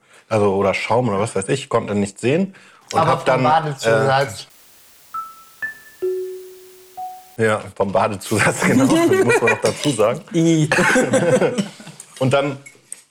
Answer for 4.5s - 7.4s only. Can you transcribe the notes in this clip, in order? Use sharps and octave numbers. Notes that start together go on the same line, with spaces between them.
E6
A6
F#4
F#5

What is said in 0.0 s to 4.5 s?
Also oder Schaum oder was weiß ich. Konnte nicht sehen. Und Aber hab vom dann, Badezusatz.